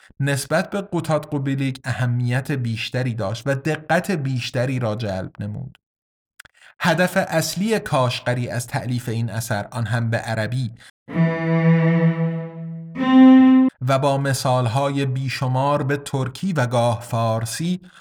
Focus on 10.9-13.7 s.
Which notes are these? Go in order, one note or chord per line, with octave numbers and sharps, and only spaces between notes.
E3
C4